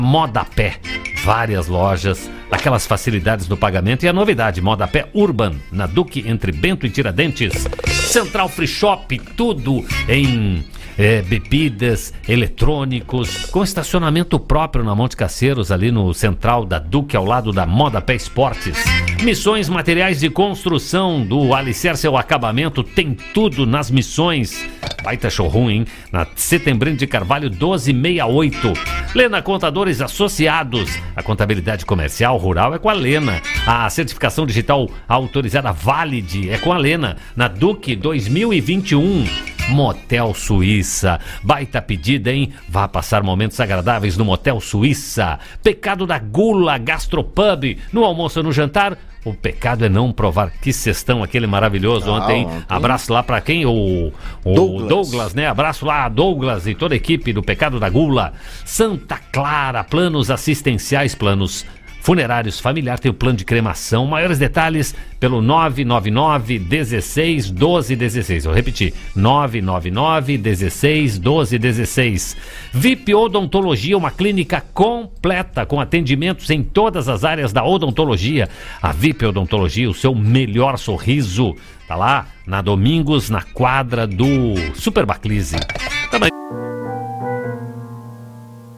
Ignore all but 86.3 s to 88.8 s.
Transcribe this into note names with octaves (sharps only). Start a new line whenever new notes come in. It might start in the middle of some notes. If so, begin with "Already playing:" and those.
Already playing: D4 F#4
A#2 A#3 B4
B3
A#2 A#3 G5
B2 B3 B4
A#2 A#3